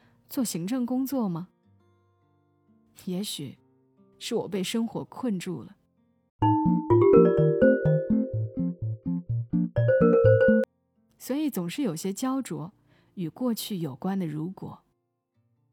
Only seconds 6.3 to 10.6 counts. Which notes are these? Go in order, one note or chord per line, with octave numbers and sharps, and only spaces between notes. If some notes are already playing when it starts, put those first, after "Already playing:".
A2 D#4
F3 A#3 D4
A2 F4
G4
F3 A#3 D4 A#4
D5
D#3 D5
A3 C4 C5
D#3 D#5
A3 C4
A2
F3 C4
A2
F3 C4
A#2
F3 A#3 D4
A#2 D5
C5
F3 A#3 D4 A#4
A#4
A2 C5
C5
A3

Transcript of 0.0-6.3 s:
做行政工作吗？也许是我被生活困住了，